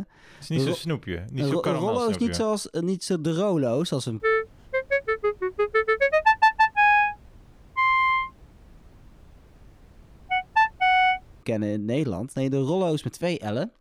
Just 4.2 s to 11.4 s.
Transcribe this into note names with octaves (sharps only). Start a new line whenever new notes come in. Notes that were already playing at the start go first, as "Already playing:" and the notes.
A4
C5
C#5
A4
G#4
F#4
G#4
A4
A4
C#5
D#5
A5
A5
A5
G#5
C6
F#5
A5
F#5